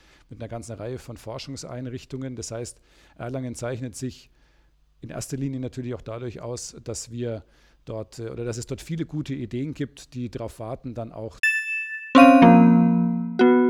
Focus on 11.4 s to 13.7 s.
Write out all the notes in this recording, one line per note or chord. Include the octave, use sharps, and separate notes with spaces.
A6 E7
C4 C#4 F5 D#7
F3 A#3
B3 F#4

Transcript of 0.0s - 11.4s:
mit einer ganzen Reihe von Forschungseinrichtungen. Das heißt, Erlangen zeichnet sich in erster Linie natürlich auch dadurch aus, dass wir dort äh, oder dass es dort viele gute Ideen gibt, die darauf warten, dann auch